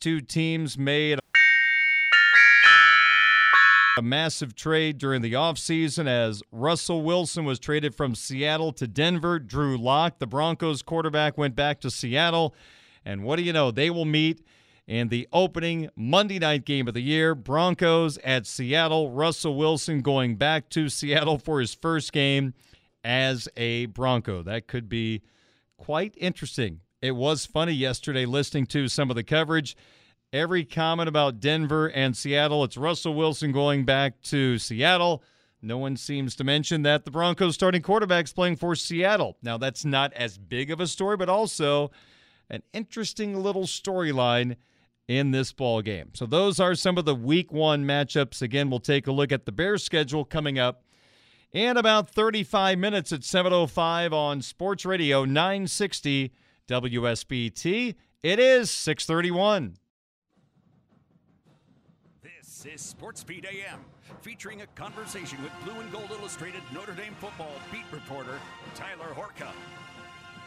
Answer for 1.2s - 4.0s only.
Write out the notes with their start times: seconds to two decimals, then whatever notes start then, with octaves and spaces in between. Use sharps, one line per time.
1.35 G6 A#6 C7 C#7 F7
2.12 F6 A6 A#6 D#7 F7
2.33 F6 G#6 A#6 B6 C#7 D7
2.63 E6 F#6 G#6 A6 D#7 G7
3.53 C#6 F#6 G#6 A6